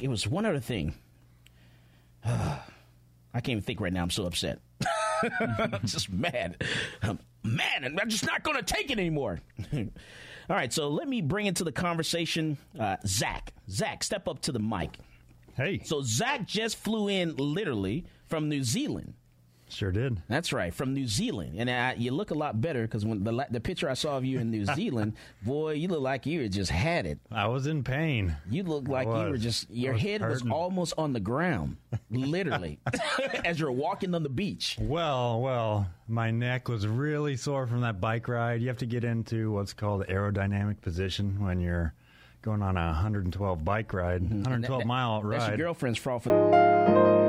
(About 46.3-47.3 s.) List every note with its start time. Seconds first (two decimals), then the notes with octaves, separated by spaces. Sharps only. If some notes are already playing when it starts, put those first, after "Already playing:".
Already playing: G#2 F3 G#3 D#5
46.53 F5
46.86 G#2 F3 A#3 D#5
46.95 C5
47.05 D#5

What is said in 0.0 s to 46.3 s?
It was one other thing. I can't even think right now. I'm so upset. I'm just mad. I'm mad, and I'm just not going to take it anymore. All right, so let me bring into the conversation uh, Zach. Zach, step up to the mic. Hey. So Zach just flew in literally from New Zealand. Sure did. That's right, from New Zealand, and uh, you look a lot better because when the the picture I saw of you in New Zealand, boy, you look like you just had it. I was in pain. You look like you were just your was head hurting. was almost on the ground, literally, as you're walking on the beach. Well, well, my neck was really sore from that bike ride. You have to get into what's called aerodynamic position when you're going on a 112 bike ride, 112 That- that- mile That's your girlfriend's fault for